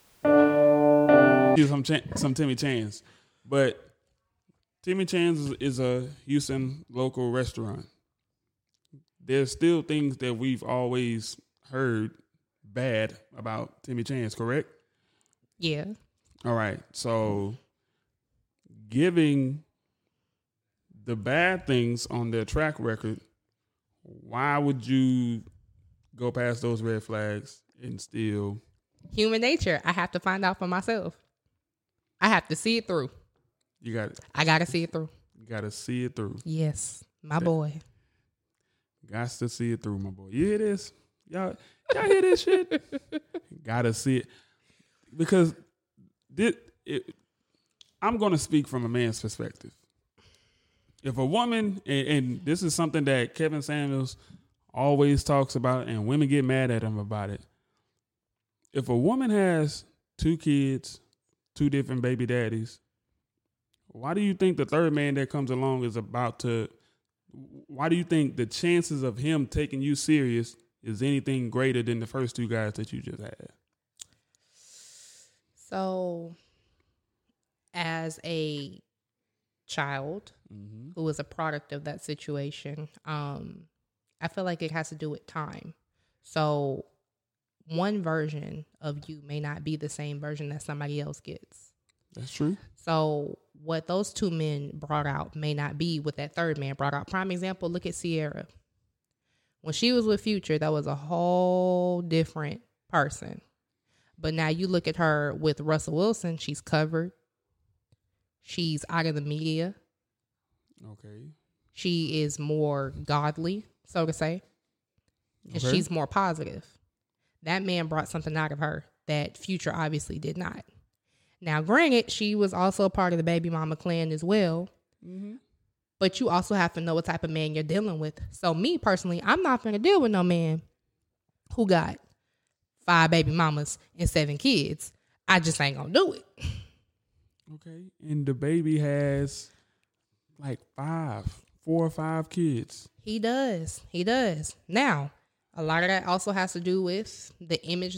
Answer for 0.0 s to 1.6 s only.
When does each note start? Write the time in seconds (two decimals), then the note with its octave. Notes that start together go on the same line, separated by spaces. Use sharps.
0.25 D3 D4
1.09 C3 D4